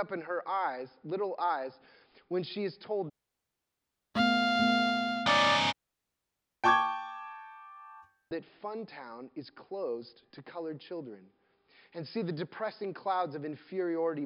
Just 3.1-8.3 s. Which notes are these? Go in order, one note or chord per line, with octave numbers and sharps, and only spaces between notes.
A3 B3 F5
A3 B3
C#4 D#4 D5
G5 A5 C#6 D6 G6 G#6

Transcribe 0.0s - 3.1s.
up in her eyes, little eyes, when she is told